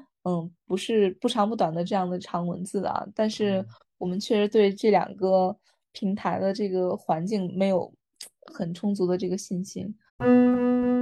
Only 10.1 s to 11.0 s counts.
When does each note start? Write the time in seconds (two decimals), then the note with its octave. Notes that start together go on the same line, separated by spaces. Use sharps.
10.22 B3
10.57 B3